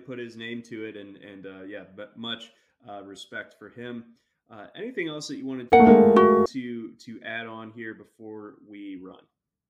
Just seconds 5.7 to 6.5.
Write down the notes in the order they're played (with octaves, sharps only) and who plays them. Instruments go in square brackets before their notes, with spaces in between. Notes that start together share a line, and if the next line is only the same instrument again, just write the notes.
[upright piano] A#3 [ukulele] F#5
[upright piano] A3
G#3 A#3
[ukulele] F#4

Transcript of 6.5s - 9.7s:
to to add on here before we run?